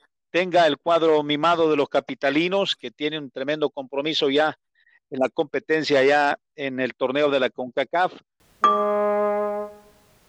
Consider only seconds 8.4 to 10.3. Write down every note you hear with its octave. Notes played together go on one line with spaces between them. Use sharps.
G#3 D6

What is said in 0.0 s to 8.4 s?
tenga el cuadro mimado de los capitalinos, que tiene un tremendo compromiso ya en la competencia ya en el torneo de la CONCACAF,